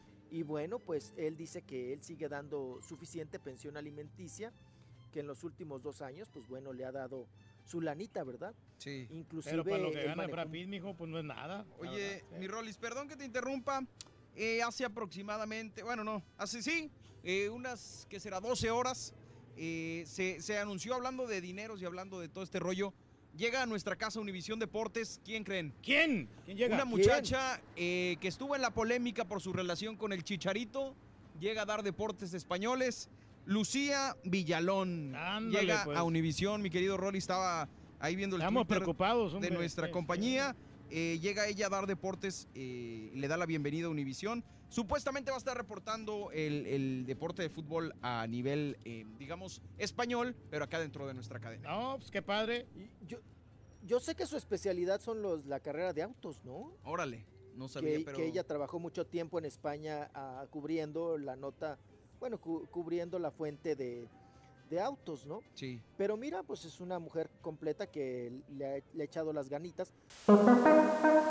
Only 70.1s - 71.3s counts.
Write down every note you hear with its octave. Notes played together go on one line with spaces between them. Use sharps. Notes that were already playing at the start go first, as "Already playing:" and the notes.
G#3
B3
D#4
D#4